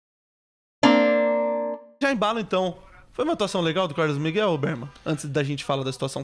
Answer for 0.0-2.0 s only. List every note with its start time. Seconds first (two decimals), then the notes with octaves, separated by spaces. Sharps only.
0.83 A#3 C4 D4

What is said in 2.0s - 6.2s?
já embalo então. Foi uma atuação legal do Carlos Miguel, Berma? Antes da gente falar da situação